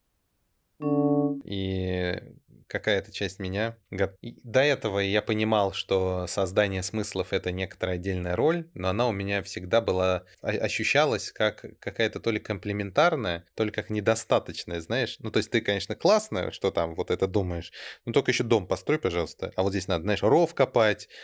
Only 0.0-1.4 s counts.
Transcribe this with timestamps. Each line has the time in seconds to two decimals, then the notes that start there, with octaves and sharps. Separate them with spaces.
0.82 D3 C#4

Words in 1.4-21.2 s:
И какая-то часть меня... До этого я понимал, что создание смыслов— это некоторая отдельная роль, но она у меня всегда была... ощущалась как какая-то то ли комплементарная, то ли как недостаточная, знаешь? Ну, то есть ты, конечно, классно, что там вот это думаешь, но только еще дом построй, пожалуйста. А вот здесь надо, знаешь, ров копать,